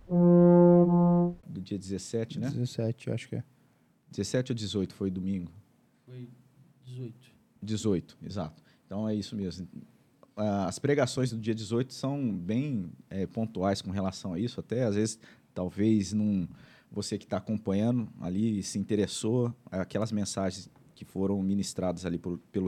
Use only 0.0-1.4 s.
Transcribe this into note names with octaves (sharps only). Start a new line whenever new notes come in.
F3
F3